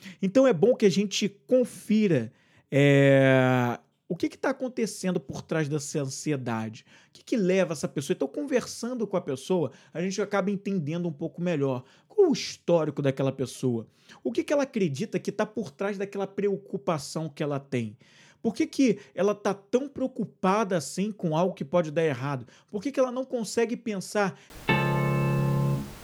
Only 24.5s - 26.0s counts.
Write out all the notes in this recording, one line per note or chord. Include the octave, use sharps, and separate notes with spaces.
C#2 F3 A4